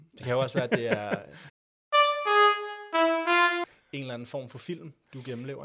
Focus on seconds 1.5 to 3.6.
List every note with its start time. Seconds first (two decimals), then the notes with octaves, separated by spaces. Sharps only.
1.93 D5
2.26 G#4
2.94 E4
3.27 F4